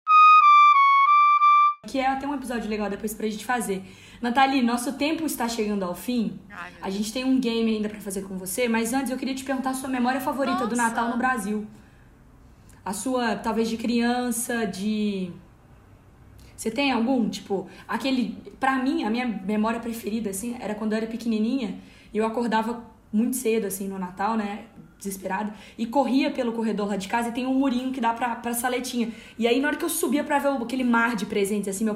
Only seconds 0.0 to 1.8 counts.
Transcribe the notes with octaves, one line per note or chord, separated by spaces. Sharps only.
D#6
D6
C#6
D6
D6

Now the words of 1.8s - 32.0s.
que é até um episódio legal depois pra gente fazer. Nathalie, nosso tempo está chegando ao fim. Ai, a gente tem um game ainda pra fazer com você, mas antes eu queria te perguntar a sua memória favorita do Nossa. Natal no Brasil. A sua, talvez de criança, de. Você tem algum? Tipo, aquele. Pra mim, a minha memória preferida, assim, era quando eu era pequenininha e eu acordava muito cedo, assim, no Natal, né? Desesperada. E corria pelo corredor lá de casa e tem um murinho que dá pra, pra saletinha. E aí, na hora que eu subia pra ver aquele mar de presentes, assim, meu